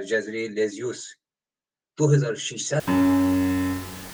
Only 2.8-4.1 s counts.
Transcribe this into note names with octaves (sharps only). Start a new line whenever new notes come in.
F#2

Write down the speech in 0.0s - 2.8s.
جزیره لزبوس 2600